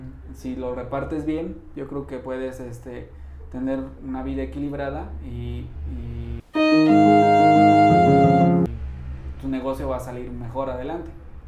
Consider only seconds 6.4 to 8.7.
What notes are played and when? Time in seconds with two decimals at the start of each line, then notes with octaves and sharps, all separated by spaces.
6.55 D#4 D#5
6.72 D#3
6.89 G#2 F5
7.05 G#3
7.22 D#4
7.39 D#3
7.56 G#2
7.72 G#3
7.90 F2
8.06 C#3
8.24 F2
8.40 F3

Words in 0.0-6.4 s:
Si lo repartes bien, yo creo que puedes este, tener una vida equilibrada y,